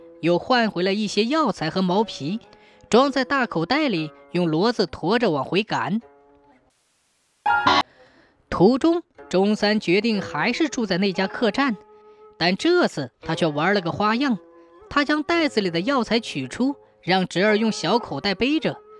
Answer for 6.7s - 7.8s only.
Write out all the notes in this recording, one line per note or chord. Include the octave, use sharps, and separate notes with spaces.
G#5 A#5 F6
D4 F#4 B5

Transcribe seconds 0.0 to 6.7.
又换回了一些药材和毛皮，装在大口袋里，用骡子驮着往回赶。